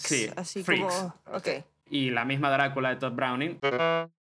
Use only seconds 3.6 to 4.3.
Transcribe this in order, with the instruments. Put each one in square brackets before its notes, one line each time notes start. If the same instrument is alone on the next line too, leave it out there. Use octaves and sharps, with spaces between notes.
[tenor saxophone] C#3
B2
E3